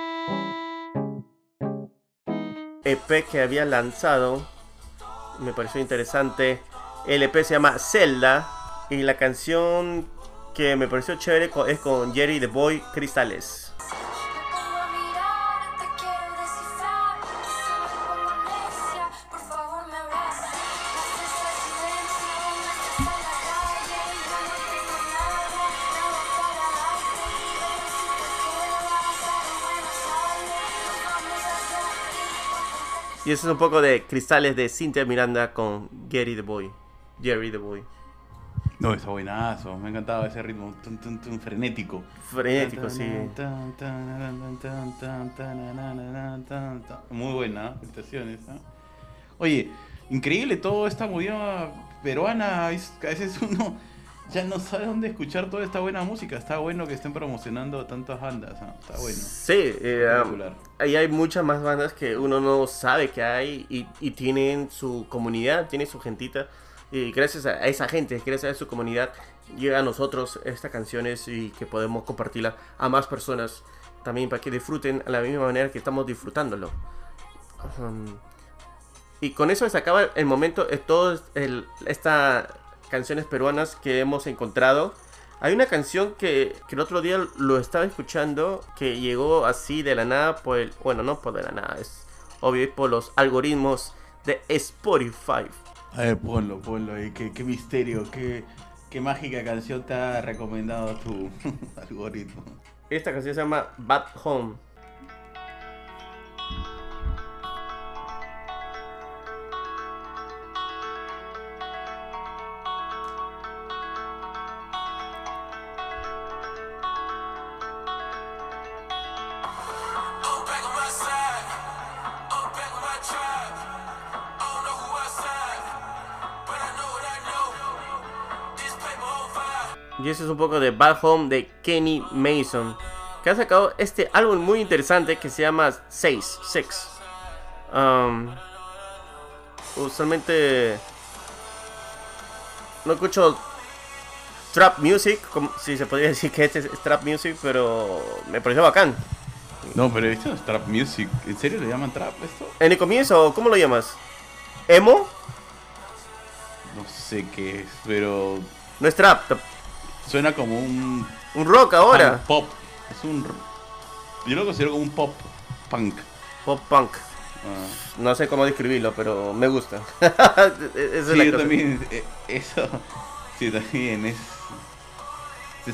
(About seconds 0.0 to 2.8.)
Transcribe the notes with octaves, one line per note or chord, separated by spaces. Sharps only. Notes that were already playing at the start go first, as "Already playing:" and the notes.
Already playing: E4
E3 G3 C#4
C#3 G#3 C#4 G4
C#3 G#3 C#4 G4
E3 G#3 B3 D#4 E4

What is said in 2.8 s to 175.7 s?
EP que había lanzado. Me pareció interesante. El EP se llama Zelda. Y la canción que me pareció chévere es con Jerry the Boy Cristales. Y eso es un poco de Cristales de Cintia Miranda con Jerry the Boy. Jerry the Boy. No, está buenazo. Me encantaba ese ritmo tun, tun, tun, frenético. Frenético, sí. Muy buena, felicitaciones. ¿no? Oye, increíble toda esta movida peruana. es- A veces uno ya no sabe dónde escuchar toda esta buena música. Está bueno que estén promocionando tantas bandas. ¿no? Está bueno. Sí, eh, ahí hay muchas más bandas que uno no sabe que hay y, y tienen su comunidad, tienen su gentita. Y gracias a esa gente, gracias a su comunidad, llega a nosotros estas canciones y que podemos compartirla a más personas también para que disfruten a la misma manera que estamos disfrutándolo. Um, y con eso se acaba el momento de todas estas canciones peruanas que hemos encontrado. Hay una canción que, que el otro día lo estaba escuchando que llegó así de la nada por el, bueno, no por de la nada, es obvio por los algoritmos de Spotify. A ver, ponlo, ponlo ahí. Qué, qué misterio, qué, qué mágica canción te ha recomendado tu algoritmo. Esta canción se llama Bad Home. Y eso es un poco de Bad Home de Kenny Mason. Que ha sacado este álbum muy interesante que se llama 6. 6. Um, usualmente no escucho trap music, como, si se podría decir que este es trap music, pero me pareció bacán. No, pero esto es trap music. ¿En serio le llaman trap esto? En el comienzo, ¿cómo lo llamas? ¿Emo? No sé qué es, pero No es trap, suena como un un rock ahora. pop. Es un. Yo lo considero como un pop punk. Pop punk. Ah. No sé cómo describirlo, pero me gusta. Esa es Sí, la yo también. eh, Eso. Sí, también es. Se